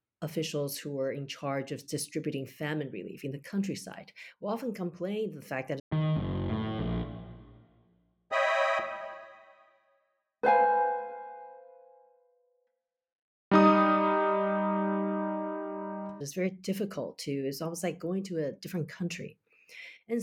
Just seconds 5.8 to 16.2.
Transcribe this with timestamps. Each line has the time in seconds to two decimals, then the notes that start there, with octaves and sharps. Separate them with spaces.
5.92 D#3
6.16 F#1
6.49 A2
6.79 A#1
8.32 C#5 D#5 E5 G5 B5 D#6
10.43 B4 C5 F5 G#5
13.51 G3 D#4 D#6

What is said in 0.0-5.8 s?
officials who were in charge of distributing famine relief in the countryside will often complain the fact that